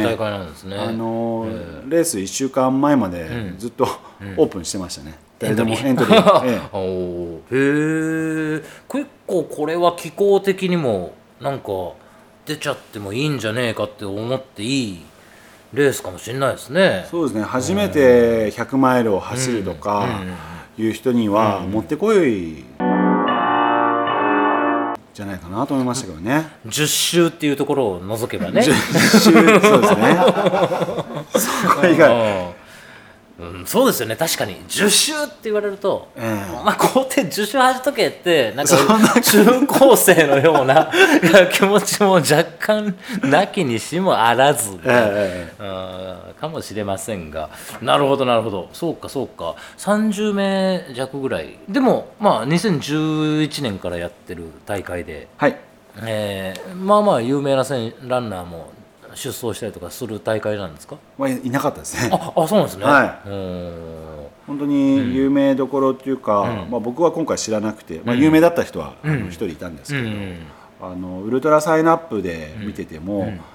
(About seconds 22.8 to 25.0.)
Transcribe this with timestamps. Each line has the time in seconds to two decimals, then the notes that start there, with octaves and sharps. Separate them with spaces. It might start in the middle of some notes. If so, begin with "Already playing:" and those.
Already playing: F#3 B3 D4
22.89 G#2
23.28 A#2 D4 F#4 D5
24.07 G#2 D4 F#4 D5
24.47 A#2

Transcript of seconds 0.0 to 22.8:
大会なんですね。あの レース1週間前までずっと オープンしてましたね、誰でもエントリー、 ええ。おー。へえ結構これは気候的にもなんか出ちゃってもいいんじゃねえかって思っていいレースかもしれないですね。そうですね。初めて100マイルを走るとか いう人にはもってこい